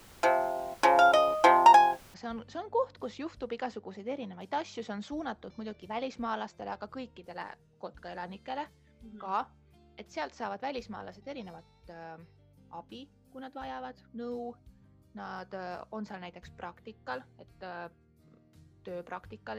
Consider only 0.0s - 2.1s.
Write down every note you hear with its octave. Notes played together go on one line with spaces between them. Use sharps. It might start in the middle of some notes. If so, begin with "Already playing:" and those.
C3 F3
C#3 F3
F5
D#5
C3 F3 C4
A#5
G#5